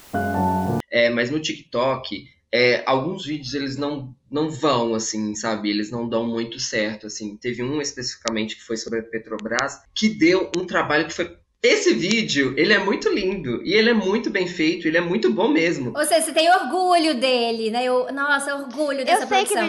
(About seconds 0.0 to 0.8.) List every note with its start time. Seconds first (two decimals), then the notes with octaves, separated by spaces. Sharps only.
0.13 F#2 G#3 F5 F#6
0.34 F#2 F#3 F#5 A5
0.65 D2 A#2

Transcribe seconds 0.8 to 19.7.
É, mas no TikTok, é, alguns vídeos eles não, não vão, assim, sabe? Eles não dão muito certo, assim. Teve um especificamente que foi sobre a Petrobras, que deu um trabalho que foi esse vídeo, ele é muito lindo e ele é muito bem feito, ele é muito bom mesmo. Ou seja, você tem orgulho dele, né? Eu, nossa, orgulho dessa Eu sei produção.